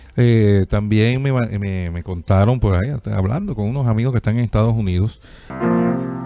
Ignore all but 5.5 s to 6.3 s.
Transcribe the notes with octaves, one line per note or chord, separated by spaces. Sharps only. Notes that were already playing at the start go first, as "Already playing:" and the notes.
Already playing: C2
A#2 F3 A#3 F4
C3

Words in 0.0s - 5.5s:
Eh, también me, me- me contaron por ahí, hablando con unos amigos que están en Estados Unidos,